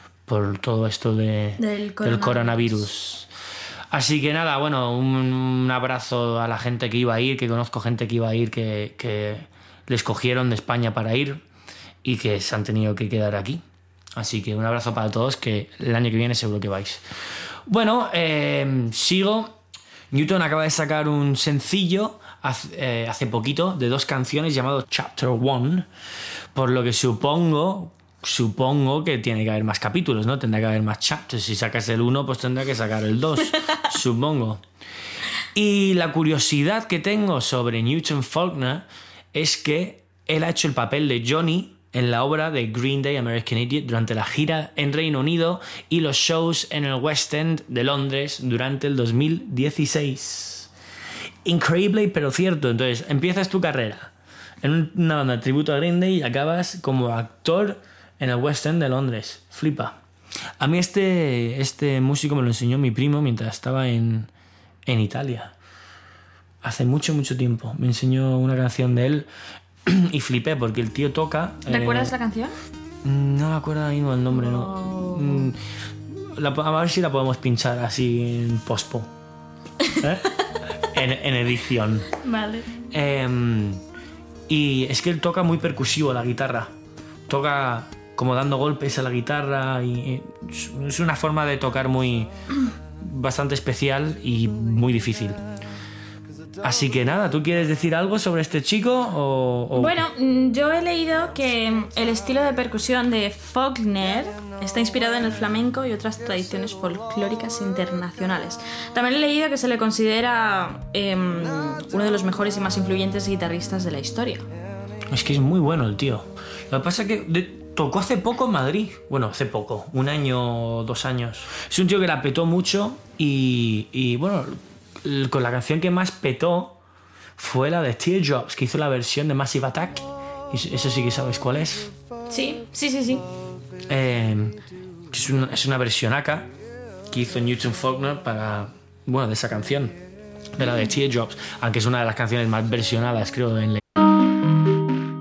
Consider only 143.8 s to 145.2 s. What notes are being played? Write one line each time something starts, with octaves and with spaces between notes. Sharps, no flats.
G3 D#4
C4
D#3
G4
C4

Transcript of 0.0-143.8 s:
por todo esto de, Del del coronavirus. Así que nada, bueno, un, un abrazo a la gente que iba a ir, que conozco gente que iba a ir, que, que les cogieron de España para ir y que se han tenido que quedar aquí. Así que un abrazo para todos, que el año que viene seguro que vais. Bueno, eh, sigo. Newton acaba de sacar un sencillo hace, eh, hace poquito de dos canciones llamado Chapter One, por lo que supongo, supongo que tiene que haber más capítulos, ¿no? Tendrá que haber más chapters. Si sacas el uno, pues tendrá que sacar el dos, supongo. Y la curiosidad que tengo sobre Newton Faulkner es que él ha hecho el papel de Johnny en la obra de Green Day American Idiot durante la gira en Reino Unido y los shows en el West End de Londres durante el 2016. Increíble pero cierto. Entonces, empiezas tu carrera en una banda tributo a Green Day y acabas como actor en el West End de Londres. Flipa. A mí este, este músico me lo enseñó mi primo mientras estaba en, en Italia. Hace mucho, mucho tiempo. Me enseñó una canción de él y flipé porque el tío toca... eh, ¿Recuerdas la canción? No me acuerdo ahora mismo el nombre, no. Mm, la- a ver si la podemos pinchar así en pospo. ¿Eh? en, en edición. Vale. Em, y es que él toca muy percusivo la guitarra. Toca como dando golpes a la guitarra y es una forma de tocar muy bastante especial y muy difícil. Así que nada, ¿tú quieres decir algo sobre este chico o, o- Bueno, mm, yo he leído que mm, el estilo de percusión de Faulkner está inspirado en el flamenco y otras tradiciones folclóricas internacionales. También he leído que se le considera em, uno de los mejores y más influyentes guitarristas de la historia. Es que es muy bueno el tío. Lo que pasa es que tocó hace poco en Madrid. Bueno, hace poco, un año dos años. Es un tío que la petó mucho y, y, bueno, con la canción que más petó fue la de Teardrops, que hizo la versión de Massive Attack. Y eso- sí que sabes cuál es. Sí, sí, sí, sí. Eh, es, una, es una versión acá que hizo Newton Faulkner para, bueno, de esa canción, de la de Teardrops, aunque es una de las canciones más versionadas, creo, en la